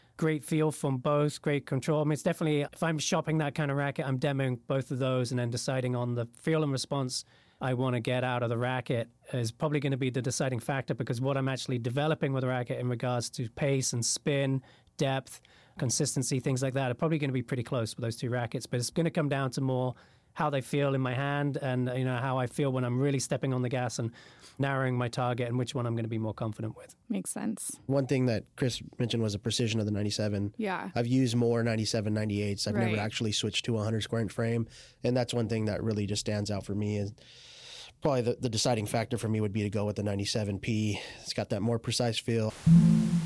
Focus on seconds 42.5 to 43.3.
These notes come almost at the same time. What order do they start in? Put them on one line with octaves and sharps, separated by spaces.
E3 F3 A3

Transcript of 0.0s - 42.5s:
Great feel from both, great control. I mean, it's definitely, if I'm shopping that kind of racket, I'm demoing both of those and then deciding on the feel and response I want to get out of the racket is probably going to be the deciding factor because what I'm actually developing with the racket in regards to pace and spin, depth, consistency, things like that are probably going to be pretty close with those two rackets. But it's going to come down to more how they feel in my hand and you know how I feel when I'm really stepping on the gas and narrowing my target and which one I'm going to be more confident with. Makes sense. one thing that Chris mentioned was the precision of the 97. Yeah. I've used more 97, 98s. I've Right. never actually switched to a 100 square inch frame. And that's one thing that really just stands out for me is probably the, the deciding factor for me would be to go with the 97P. It's got that more precise feel.